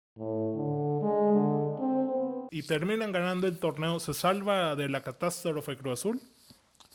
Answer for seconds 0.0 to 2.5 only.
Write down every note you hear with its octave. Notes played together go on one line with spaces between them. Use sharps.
A2
D3
G#3
D3
C4
B3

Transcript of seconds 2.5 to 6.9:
y terminan ganando el torneo, se salva de la catástrofe Cruz Azul?